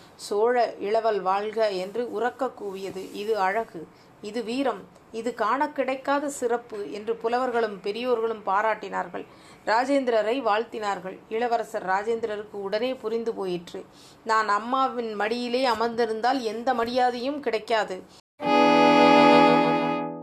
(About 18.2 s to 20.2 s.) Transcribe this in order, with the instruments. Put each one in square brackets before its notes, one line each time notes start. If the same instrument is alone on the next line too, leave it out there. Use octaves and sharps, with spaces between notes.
[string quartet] E3 B3 D4 G#4